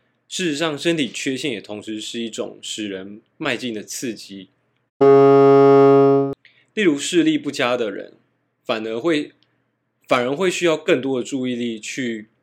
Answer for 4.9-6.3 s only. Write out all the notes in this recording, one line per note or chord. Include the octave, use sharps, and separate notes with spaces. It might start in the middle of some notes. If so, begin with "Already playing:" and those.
C#3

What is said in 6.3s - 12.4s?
例如视力不佳的人，反而会反而会需要更多的注意力去